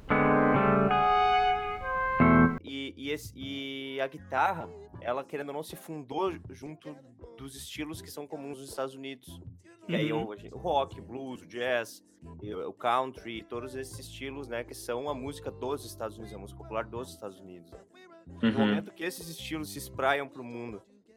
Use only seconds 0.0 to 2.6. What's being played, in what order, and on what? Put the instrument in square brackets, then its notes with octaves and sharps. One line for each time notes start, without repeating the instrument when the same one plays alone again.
[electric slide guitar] D3 G#3 B3 [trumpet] C4
[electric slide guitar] C#3 G3 A3
[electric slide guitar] G#4 [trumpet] F#5
[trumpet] C5
[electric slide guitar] E2 B2 A3